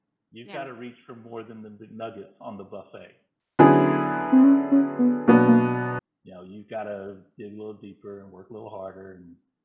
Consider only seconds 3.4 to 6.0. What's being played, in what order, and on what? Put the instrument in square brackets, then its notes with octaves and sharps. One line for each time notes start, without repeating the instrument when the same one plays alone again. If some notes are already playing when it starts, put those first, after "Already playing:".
[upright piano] D3 F#3 B3 E4 G#4 [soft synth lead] C#4
[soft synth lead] C4
C#4
C#4
B3
[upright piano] B2 F#3 B3 D4 [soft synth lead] A#3
[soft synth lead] A#3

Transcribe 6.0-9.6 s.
You know, you've got to dig a little deeper and work a little harder and